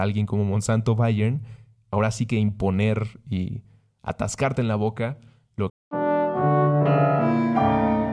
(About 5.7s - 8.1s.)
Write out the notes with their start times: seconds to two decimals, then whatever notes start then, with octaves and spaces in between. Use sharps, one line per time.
5.93 E1 D4
6.35 D3 D#3 F#4
6.81 F1 C#3 E5
7.18 A#2 E4
7.55 D#2 A2 C#3 A3 D#4 F5 G5 D6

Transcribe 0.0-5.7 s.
alguien como Monsanto Bayern ahora sí que imponer y atascarte en la boca lo